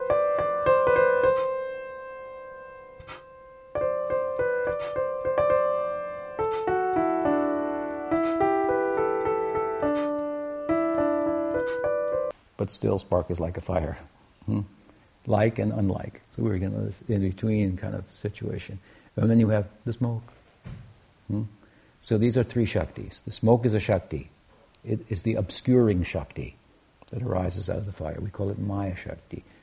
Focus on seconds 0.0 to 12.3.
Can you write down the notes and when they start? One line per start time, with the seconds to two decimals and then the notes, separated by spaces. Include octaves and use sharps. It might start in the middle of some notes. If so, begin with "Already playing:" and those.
Already playing: B4 C5
0.10 D5
0.39 D5
0.66 C5
0.87 B4
0.96 C5
1.23 C5
3.75 D5
3.81 C5
4.10 C5
4.39 B4
4.67 D5
4.96 C5
5.25 C5
5.38 D5
5.50 C5
6.39 A4
6.67 F#4
6.96 E4
7.25 D4
8.11 E4
8.40 G4
8.69 B4
8.97 A4
9.25 A4
9.55 A4
9.82 D4
10.69 E4
10.98 D4
11.26 E4
11.54 B4
11.84 D5
12.12 C5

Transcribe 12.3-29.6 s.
But still, spark is like a fire. Hmm? Like and unlike. So we're in this in between kind of situation. And then you have the smoke. Hmm? So these are three Shaktis. The smoke is a Shakti. It is the obscuring Shakti that arises out of the fire. We call it Maya Shakti.